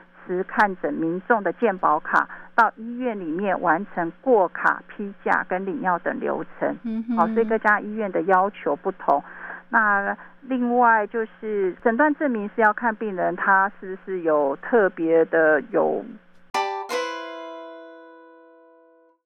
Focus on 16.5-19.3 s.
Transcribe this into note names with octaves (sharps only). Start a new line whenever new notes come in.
G4 D5 A5 B5
E4 B4 C5 F5